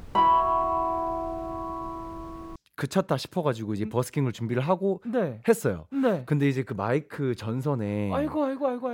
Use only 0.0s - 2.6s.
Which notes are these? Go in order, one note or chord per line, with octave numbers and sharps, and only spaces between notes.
E4 F#4 B5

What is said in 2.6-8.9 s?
그쳤다 싶어가지고 이제 음. 버스킹을 준비를 하고 네. 했어요. 네. 근데 이제 그 마이크 전선에 아이고 아이고 아이고, 아이고.